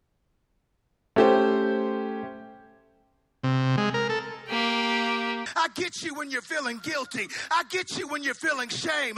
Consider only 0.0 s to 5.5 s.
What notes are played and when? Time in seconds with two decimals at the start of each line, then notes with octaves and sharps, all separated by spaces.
1.16 A3 C#4 G4 C5
3.44 C3
3.78 G#3
3.94 A#4
4.09 A4
4.49 A#3 G4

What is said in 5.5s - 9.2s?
I get you when you're feeling guilty. I get you when you're feeling shame.